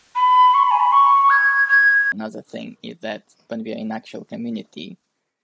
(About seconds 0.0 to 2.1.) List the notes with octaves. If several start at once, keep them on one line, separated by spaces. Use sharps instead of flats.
B5
C#6
B5
G#5
B5
C#6
G#6
G#6